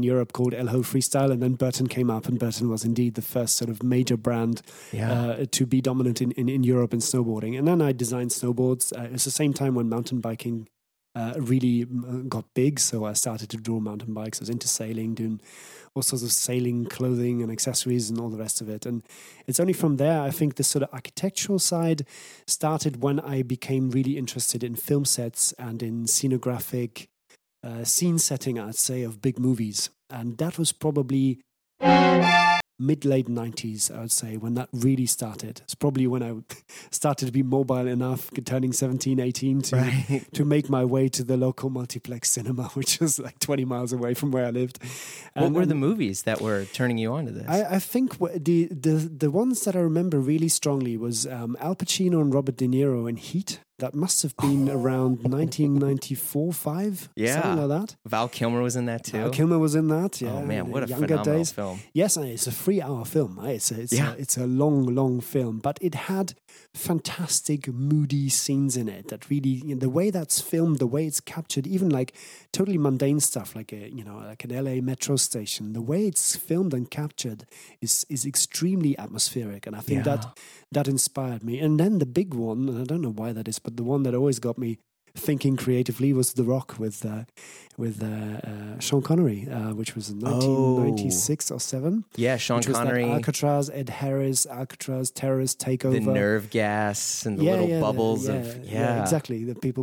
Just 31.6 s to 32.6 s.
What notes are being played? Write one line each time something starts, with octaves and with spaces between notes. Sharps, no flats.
F3 C4 C#4 F#4 C5
F5 A5 D6 A6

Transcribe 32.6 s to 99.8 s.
mid late 90s, I would say, when that really started. It's probably when I started to be mobile enough, turning 17, 18, to, right. to make my way to the local multiplex cinema, which was like 20 miles away from where I lived. What and, were the movies that were turning you on to this? I, I think the, the, the ones that I remember really strongly was um, Al Pacino and Robert De Niro in Heat that must have been oh. around 1994, five, yeah, something like that. Val Kilmer was in that too. Val Kilmer was in that. Oh, yeah, oh man, what a phenomenal days. film! Yes, it's a three-hour film. It's a, it's, yeah. a, it's a long, long film, but it had fantastic, moody scenes in it. That really, you know, the way that's filmed, the way it's captured, even like totally mundane stuff, like a you know, like an LA metro station. The way it's filmed and captured is is extremely atmospheric, and I think yeah. that that inspired me. And then the big one, and I don't know why that is, but the one that always got me thinking creatively was The Rock with uh, with uh, uh, Sean Connery, uh, which was in 1996 oh. or seven. Yeah, Sean Connery, Alcatraz, Ed Harris, Alcatraz terrorist takeover, the nerve gas and the yeah, little yeah, bubbles yeah, of yeah. exactly the people